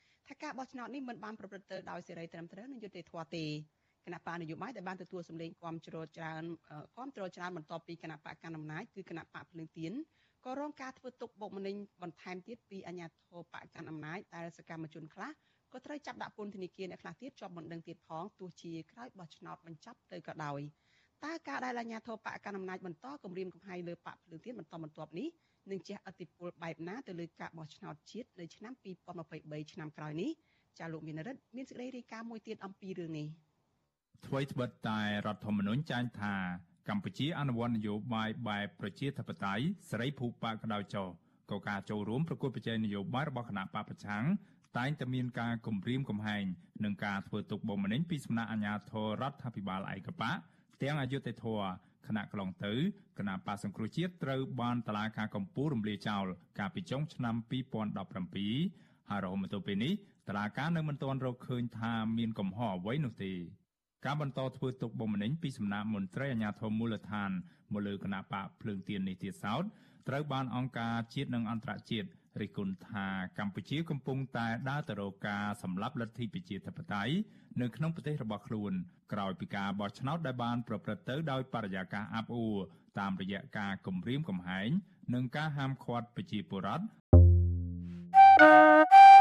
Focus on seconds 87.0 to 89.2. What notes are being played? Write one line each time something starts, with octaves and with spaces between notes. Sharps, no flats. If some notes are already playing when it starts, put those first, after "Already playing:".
F2
G5
D#4 F#5
G5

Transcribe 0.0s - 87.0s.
ថាការបោះឆ្នោតនេះមិនបានប្រព្រឹត្តទៅដោយសេរីត្រឹមត្រូវនិងយុត្តិធម៌ទេគគណៈបកនយោបាយដែលបានទទួលសម្លេងគាំទ្រច្រើនគាំទ្រច្រើនបន្ទាប់ពីគណៈបកកណ្ដាលអំណាចគឺគណៈបកភ្លើងទៀនក៏រងការធ្វើទុកបុកម្នេញបន្ថែមទៀតពីអាជ្ញាធរបកកណ្ដាលអំណាចដែលសកម្មជនខ្លះក៏ត្រូវចាប់ដាក់ពន្ធនាគារអ្នកខ្លះទៀតជាប់បណ្ដឹងទៀតផងទោះជាក្រោយបោះឆ្នោតបញ្ចប់ទៅក៏ដោយតើការដែលអាជ្ញាធរបកកណ្ដាលអំណាចបន្តគម្រាមកំហែងលើបកភ្លើងទៀនបន្តបន្ទាប់នេះនឹងជះឥទ្ធិពលបែបណាទៅលើការបោះឆ្នោតជាតិនៅឆ្នាំ 2023ឆ្នាំក្រោយនេះ ចាលោកមានរិទ្ធមានសេចក្តីរាយការណ៍មួយទៀតអំពីរឿងនេះអ្វីត្បិតតែរដ្ឋធម្មនុញ្ញចែងថាកម្ពុជាអនុវត្តនយោបាយបែបប្រជាធិបតេយ្យសេរីភូប៉ាក្តៅចោក៏ការចូលរួមប្រគល់ប្រជែងនយោបាយរបស់គណៈបពប្រឆាំងតែងតែមានការគំរាមកំហែងនិងការធ្វើទុកបុកម្នេញពីសំណាក់អាជ្ញាធររដ្ឋាភិបាលឯកបកទាំងអយុធធរគណៈក្លងទៅគណៈបាសង្គ្រោះជាតិត្រូវបានតឡាការកម្ពុជារំលាយចោលកាលពីចុងឆ្នាំ 2017ហើយរហូតមកទល់ពេលនេះ តឡាការនៅមិនទាន់រកឃើញថាមានកំហុសអ្វីនោះទេការបន្តធ្វើទុកបុកម្នេញពីសំណាក់មន្ត្រីអាជ្ញាធរមូលដ្ឋានមកលើគណៈបកភ្លើងទៀននេះទៀតសោតត្រូវបានអង្គការជាតិនិងអន្តរជាតិរិះគន់ថាកម្ពុជាកំពុងតែដើរទៅរកការសម្លាប់លទ្ធិប្រជាធិបតេយ្យនៅក្នុងប្រទេសរបស់ខ្លួនក្រោយពីការបោះឆ្នោតដែលបានប្រព្រឹត្តទៅដោយបរិយាកាសអាប់អួរតាមរយៈការគំរាមកំហែងនិងការហាមឃាត់ប្រជាពលរដ្ឋ